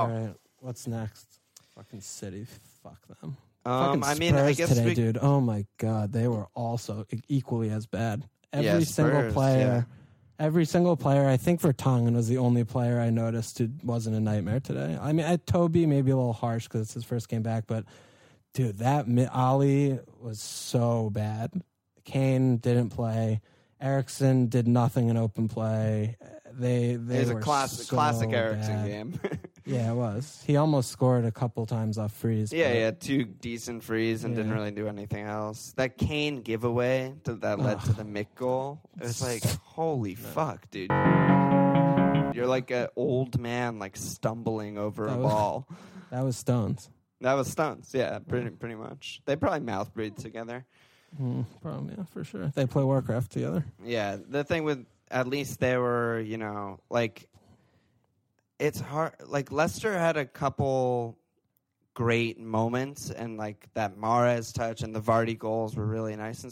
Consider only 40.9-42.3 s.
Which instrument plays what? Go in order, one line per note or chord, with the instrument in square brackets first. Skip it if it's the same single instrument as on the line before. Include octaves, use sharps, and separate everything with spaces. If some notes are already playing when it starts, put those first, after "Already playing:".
Already playing: [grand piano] F#1
[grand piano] F#2 [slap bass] E3
[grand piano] C#3 [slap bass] F#3
[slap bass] F#3 [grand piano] C#4
[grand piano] C#3 [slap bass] E3
[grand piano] C#2 [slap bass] F#3
[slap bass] D#3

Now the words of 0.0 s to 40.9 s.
All right, what's next? Fucking City. Fuck them. Um, Fucking I mean, I guess today, we, dude. Oh my god, they were also equally as bad. Every Yeah, single Spurs, player, every single player. I think Vertonghen was the only player I noticed who wasn't a nightmare today. I mean, at Toby maybe a little harsh because it's his first game back, but dude, that Alli was so bad. Kane didn't play. Eriksen did nothing in open play. They they It's a were classic, so classic Eriksen bad. game. Yeah, it was. He almost scored a couple times off freeze. yeah, but- he had two decent frees and didn't really do anything else. That Kane giveaway to, that led to the Mick goal. It was like, holy fuck, dude!